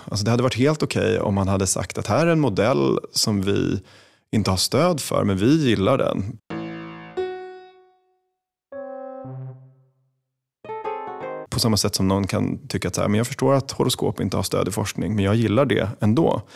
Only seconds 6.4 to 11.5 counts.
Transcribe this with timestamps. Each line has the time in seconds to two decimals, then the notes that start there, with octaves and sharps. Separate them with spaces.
6.50 A1
7.17 F#4
8.72 C4 C#5
9.24 C3
10.64 A4 D#5
10.84 C4 G#4 A4 C#5
11.07 F#4
11.20 D#3 C5